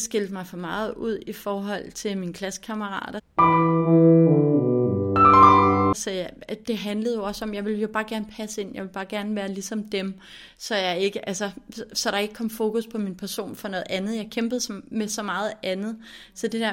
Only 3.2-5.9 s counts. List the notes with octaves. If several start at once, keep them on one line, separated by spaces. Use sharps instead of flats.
E3 B5 D6
E3
D3
B2
G2
E6
D6
C6
B5 D6